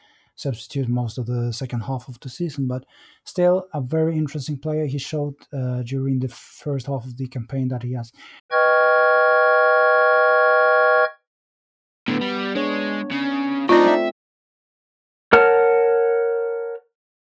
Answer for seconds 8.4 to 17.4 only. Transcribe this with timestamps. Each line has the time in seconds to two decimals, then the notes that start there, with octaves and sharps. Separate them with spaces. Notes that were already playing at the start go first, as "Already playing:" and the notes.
8.51 B4 D#5 G5 C#6 F6 G#6
12.08 A2 D3 B3
12.21 G3
12.55 G#3 D4 C#5
13.11 C#3
13.69 F#3 A3 C4 D4 D#4 F4 D5 D#5
13.87 E5
15.33 A#4 C#5 F#5 A5 F6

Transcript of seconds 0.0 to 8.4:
substitute most of the second half of the season, but still a very interesting player. He showed uh, during the first half of the campaign that he has